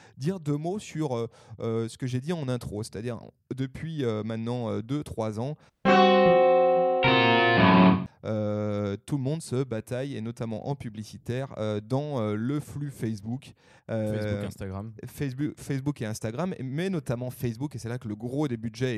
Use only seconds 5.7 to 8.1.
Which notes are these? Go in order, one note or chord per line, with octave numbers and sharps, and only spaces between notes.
G3 C4 F#4
F3
C3 F4 A#4
F#2 A2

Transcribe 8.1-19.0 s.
tout le monde se bataille, et notamment en publicitaire, dans le flux Facebook. Facebook, Instagram. Facebook, Facebook et Instagram, mais notamment Facebook, et c'est là que le gros des budgets